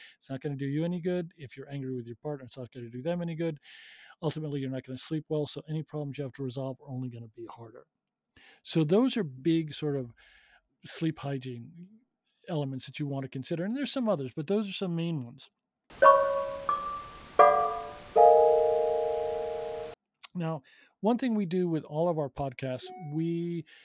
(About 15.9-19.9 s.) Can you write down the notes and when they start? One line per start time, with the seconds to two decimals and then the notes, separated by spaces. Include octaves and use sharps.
16.02 C#5 D#5 B5 C#6
16.69 D6
17.39 A4 D5 F5 F#5 B5 D6
18.16 A4 A#4 D#5 F5 G#5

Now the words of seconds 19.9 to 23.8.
Now, one thing we do with all of our podcasts, we